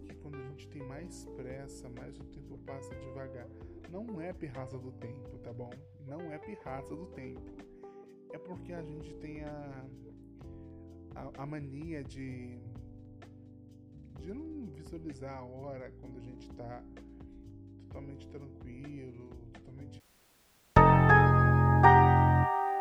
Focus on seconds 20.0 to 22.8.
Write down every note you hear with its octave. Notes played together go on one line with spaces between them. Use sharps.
F1 D#4 A4
G#4 G#5
G4 F#5 A#5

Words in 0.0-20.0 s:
que quando a gente tem mais pressa, mais o tempo passa devagar. Não é pirraça do tempo, tá bom? Não é pirraça do tempo. É porque a gente tem a, a, a mania de, de não visualizar a hora quando a gente tá totalmente tranquilo, totalmente